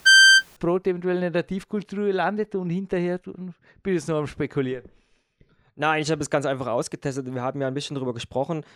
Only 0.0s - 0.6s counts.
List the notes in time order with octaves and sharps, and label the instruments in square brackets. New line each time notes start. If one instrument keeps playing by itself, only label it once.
[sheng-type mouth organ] G6